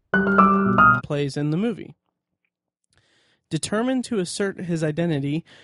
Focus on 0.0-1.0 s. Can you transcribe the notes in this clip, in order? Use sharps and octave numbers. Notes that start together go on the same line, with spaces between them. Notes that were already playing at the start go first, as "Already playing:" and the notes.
G3 F#6
F6
G3 D6 E6
B2
D#6 F6